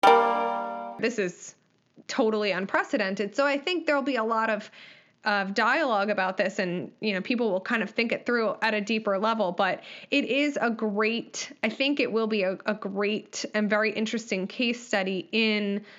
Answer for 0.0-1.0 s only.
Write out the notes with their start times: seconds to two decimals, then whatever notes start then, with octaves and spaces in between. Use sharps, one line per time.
0.03 G3 A#3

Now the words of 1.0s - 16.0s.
This is totally unprecedented. So I think there'll be a lot of of dialogue about this and you know people will kind of think it through at a deeper level but it is a great i think it will be a, a great and very interesting case study in